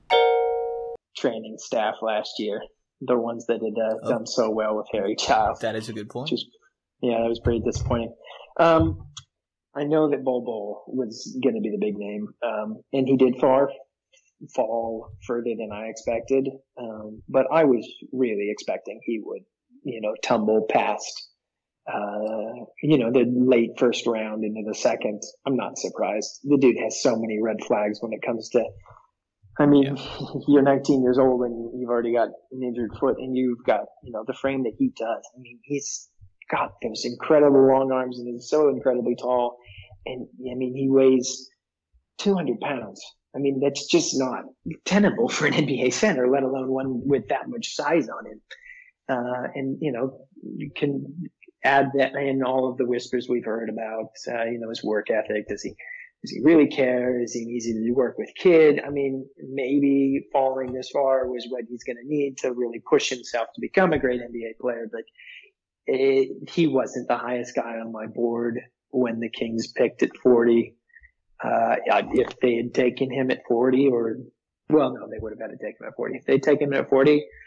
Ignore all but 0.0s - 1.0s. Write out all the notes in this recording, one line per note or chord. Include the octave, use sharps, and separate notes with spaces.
A#4 C5 D5 F#5 A#5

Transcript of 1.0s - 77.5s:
training staff last year, the ones that had uh, oh. done so well with Harry Giles. That is a good point. Was, yeah, that was pretty disappointing. Um, I know that Bol Bol was going to be the big name, um, and he did far fall further than I expected. Um, but I was really expecting he would, you know, tumble past uh, you know, the late first round into the second. I'm not surprised. The dude has so many red flags when it comes to. I mean, yeah. you're 19 years old and you've already got an injured foot, and you've got you know the frame that he does. I mean, he's got those incredible long arms and he's so incredibly tall, and I mean he weighs 200 pounds. I mean, that's just not tenable for an NBA center, let alone one with that much size on him. Uh, and you know, you can add that in all of the whispers we've heard about, uh, you know, his work ethic. Does he, does he really care? Is he easy to work with kid? I mean, maybe falling this far was what he's going to need to really push himself to become a great NBA player, but it, he wasn't the highest guy on my board when the Kings picked at 40. Uh, if they had taken him at 40 or, well, no, they would have had to take him at 40. If they'd taken him at 40,